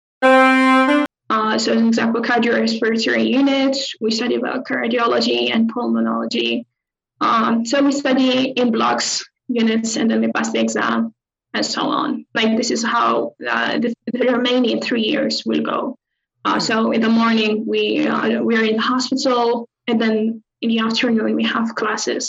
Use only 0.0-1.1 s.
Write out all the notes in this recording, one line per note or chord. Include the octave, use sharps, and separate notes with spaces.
C4
D4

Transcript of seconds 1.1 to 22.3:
Uh, so, an example, cardiorespiratory unit, we study about cardiology and pulmonology. Um, so we study in blocks units and then we pass the exam and so on. Like this is how uh, the, the, remaining three years will go. Uh, so in the morning we uh, we are in the hospital, and then in the afternoon we have classes.